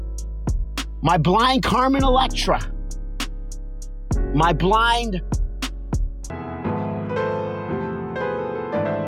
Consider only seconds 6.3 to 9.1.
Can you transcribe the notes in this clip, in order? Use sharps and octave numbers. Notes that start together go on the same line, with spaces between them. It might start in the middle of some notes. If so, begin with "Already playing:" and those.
Already playing: F1 E2 E5 G#5
G#1 G#2 F3 B3
B4
A4 C5
E2 C3 F3 A3
C5
G#4 B4
A4
A4
G#1 G#2 E3 A3 D4 B4 D5
C5 E5